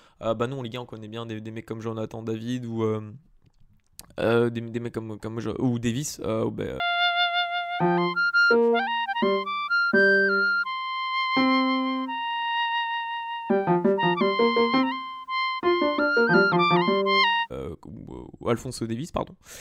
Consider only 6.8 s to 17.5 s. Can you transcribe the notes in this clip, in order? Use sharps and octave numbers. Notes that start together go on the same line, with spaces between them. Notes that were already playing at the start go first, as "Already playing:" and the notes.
Already playing: F5
F3 G5
C6
F6
F6
A#3
F5
G5
A#5
G5
A#5
G3 C6
D6
F6
G3 G6
F6
C6
C4
A#5
G3 G5
F3
G3
A#5
F3
D6
G3 C6
A#3
A#3
C4
A#5
C6
C6
F4 C6
D4
D4 F6
A#3
F3 G6
G3 F6
F3 C6
D6
F3
A#5
C6
G3
C6
A#5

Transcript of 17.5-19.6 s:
ou, Alfonso Davis pardon